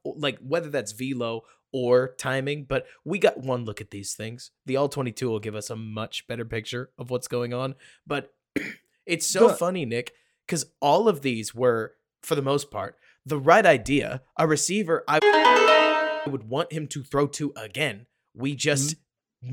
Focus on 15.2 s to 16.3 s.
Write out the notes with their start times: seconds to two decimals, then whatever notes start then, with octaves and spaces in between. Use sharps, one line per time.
15.22 G#4
15.33 D#4
15.45 B3
15.56 A4
15.68 D#4